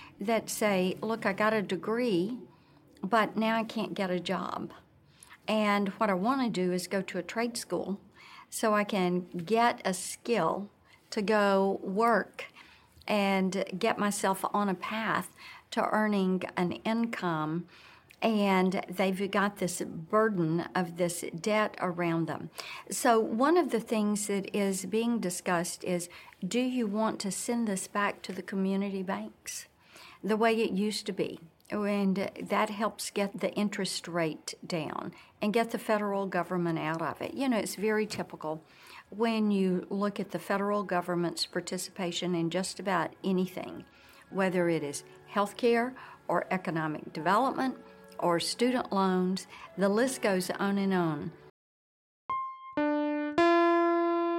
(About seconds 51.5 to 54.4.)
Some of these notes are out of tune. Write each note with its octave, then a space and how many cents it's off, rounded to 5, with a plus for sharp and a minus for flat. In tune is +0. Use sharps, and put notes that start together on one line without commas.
C6 +15
D4 +15
F4 -45